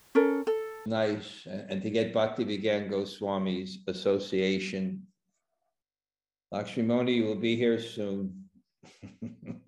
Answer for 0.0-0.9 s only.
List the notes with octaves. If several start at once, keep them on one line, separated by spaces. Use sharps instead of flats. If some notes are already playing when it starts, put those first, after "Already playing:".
C#4 A4 A#4
A4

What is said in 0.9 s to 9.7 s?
nice. And, and to get Bhakti Vigyan Goswami's association. Lakshmimoni, you will be here soon.